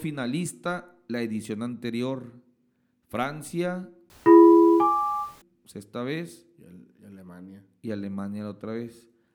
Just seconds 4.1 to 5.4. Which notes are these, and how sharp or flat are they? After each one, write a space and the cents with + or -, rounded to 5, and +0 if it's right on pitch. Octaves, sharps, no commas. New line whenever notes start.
E4 +40 G#4 +0 B5 +0
G#5 +0 D6 +0